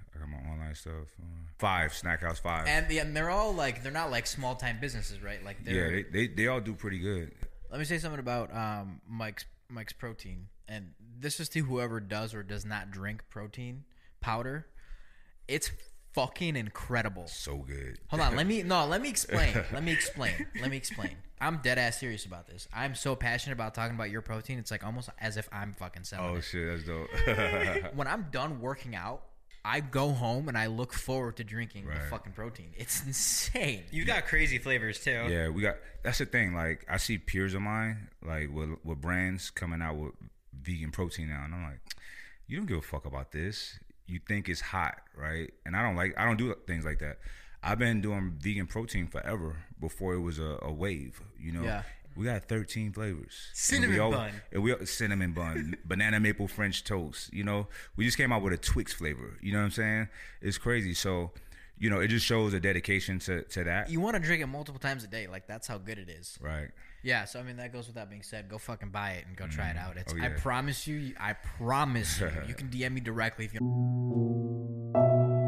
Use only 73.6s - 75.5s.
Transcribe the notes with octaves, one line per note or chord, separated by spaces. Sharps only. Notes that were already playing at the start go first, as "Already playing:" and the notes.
Already playing: B2
A#2
B2 E5